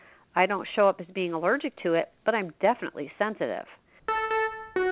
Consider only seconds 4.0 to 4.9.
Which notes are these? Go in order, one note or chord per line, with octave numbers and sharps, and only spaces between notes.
A4
A4
F#4